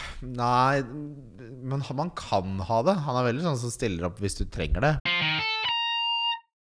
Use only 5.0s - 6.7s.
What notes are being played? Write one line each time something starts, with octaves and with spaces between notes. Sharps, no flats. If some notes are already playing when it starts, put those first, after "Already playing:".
F3 F4
D#3
A4
A#5 B5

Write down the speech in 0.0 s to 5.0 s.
Nei, men man kan ha det. Han er veldig sånn som stiller opp hvis du trenger det.